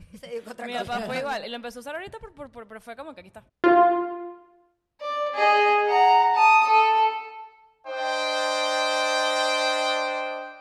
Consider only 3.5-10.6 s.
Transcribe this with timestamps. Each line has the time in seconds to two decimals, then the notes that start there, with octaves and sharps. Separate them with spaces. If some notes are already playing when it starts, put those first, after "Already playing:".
3.64 F4
5.01 D5
5.34 G#4 D#5
5.87 F#5 A#5
6.34 A5 D#6
6.65 A4
7.87 D4 C5 D#5 G5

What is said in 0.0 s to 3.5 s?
Y se dedicó a otra Mi cosa. papá fue igual. Y lo empezó a usar ahorita, por, por- por- pero fue como que aquí está.